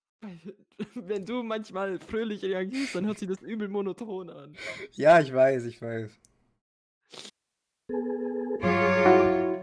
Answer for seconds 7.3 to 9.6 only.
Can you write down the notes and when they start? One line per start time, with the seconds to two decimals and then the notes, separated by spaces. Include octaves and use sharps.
7.89 B3 G#4 A4
8.63 G2 F#3 F4 G#4 C#5 D6
9.06 E4 F#4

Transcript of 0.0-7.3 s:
äh, wenn du manchmal fröhlich reagierst, dann hört sich das übel monoton an. Ja, ich weiß, ich weiß.